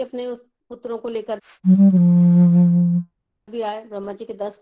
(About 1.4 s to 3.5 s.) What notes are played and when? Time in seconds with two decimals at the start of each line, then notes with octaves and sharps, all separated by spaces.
1.65 F#3
1.77 G3
1.92 F#3
1.97 F3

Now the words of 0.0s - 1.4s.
अपने उस पुत्रों को लेकर